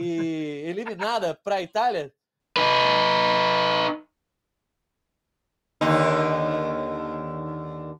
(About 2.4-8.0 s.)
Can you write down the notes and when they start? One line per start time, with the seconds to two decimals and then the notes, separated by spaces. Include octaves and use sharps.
2.57 D#4 B4
5.81 D#2 D3 D#4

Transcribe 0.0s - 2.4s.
e eliminada para a Itália.